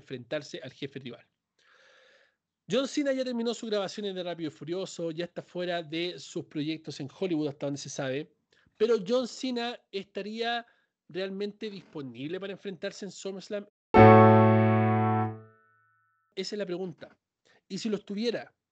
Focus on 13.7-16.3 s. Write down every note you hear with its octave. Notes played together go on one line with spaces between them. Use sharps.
A2 A3 F#4 A4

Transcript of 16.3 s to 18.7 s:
Esa es la pregunta. Y si lo estuviera,